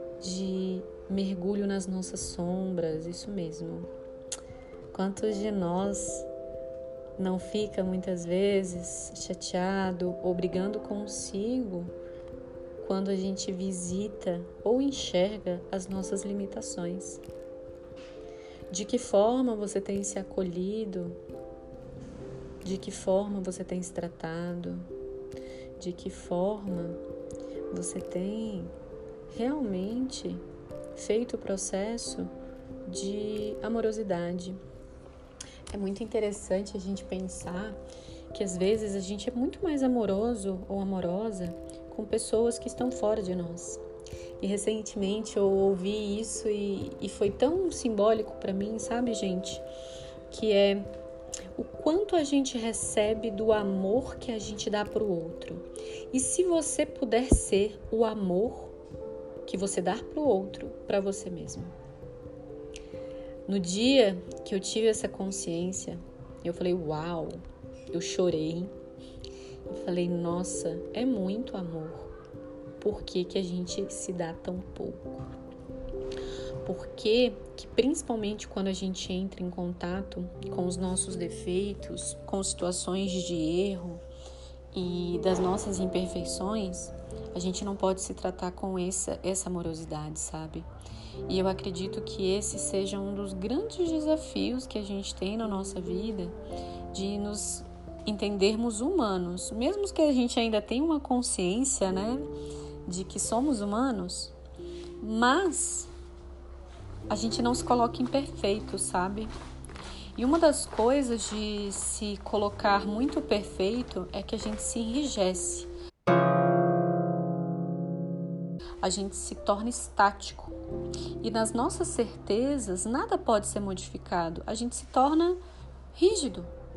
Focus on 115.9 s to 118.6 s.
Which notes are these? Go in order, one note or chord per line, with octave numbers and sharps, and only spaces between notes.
C#3 E3 F3 C#5 D#5